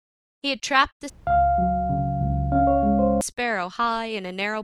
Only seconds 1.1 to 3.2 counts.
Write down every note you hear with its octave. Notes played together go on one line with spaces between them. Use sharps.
C#2 F5
F#3
C#3
C#2
C#4 F5
C#5
G#3
C5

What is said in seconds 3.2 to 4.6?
sparrow high in a narrow